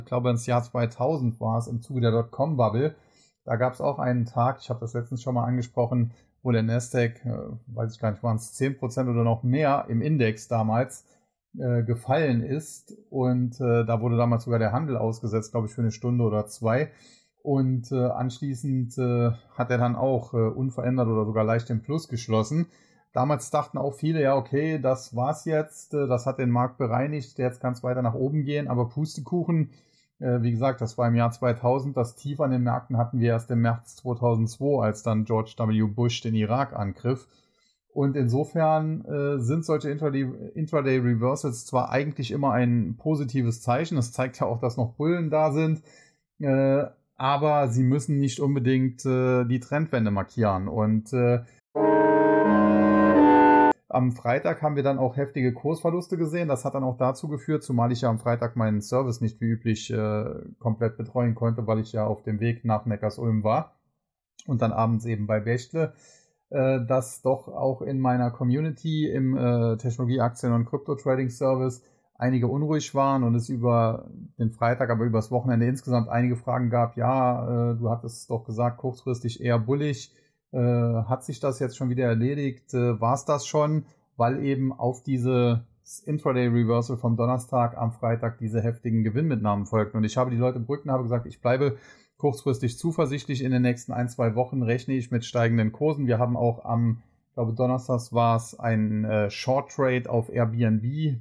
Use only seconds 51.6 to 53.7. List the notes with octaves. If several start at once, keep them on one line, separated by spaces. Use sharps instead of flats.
D3 G#3 D#4
F#2 D3 G#3 D#4
B2 G#3 D4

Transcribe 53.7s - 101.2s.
am Freitag haben wir dann auch heftige Kursverluste gesehen. Das hat dann auch dazu geführt, zumal ich ja am Freitag meinen Service nicht wie üblich äh, komplett betreuen konnte, weil ich ja auf dem Weg nach Neckarsulm war und dann abends eben bei Bechtle, äh, dass doch auch in meiner Community im äh, Technologieaktien- und Krypto-Trading-Service einige unruhig waren und es über den Freitag, aber übers Wochenende insgesamt einige Fragen gab. Ja, äh, du hattest doch gesagt, kurzfristig eher bullig äh, hat sich das jetzt schon wieder erledigt? Äh, War es das schon? Weil eben auf diese Intraday Reversal vom Donnerstag am Freitag diese heftigen Gewinnmitnahmen folgten. Und ich habe die Leute brücken, habe gesagt, ich bleibe kurzfristig zuversichtlich. In den nächsten ein, zwei Wochen rechne ich mit steigenden Kursen. Wir haben auch am, ich glaube, Donnerstags war es ein äh, Short Trade auf Airbnb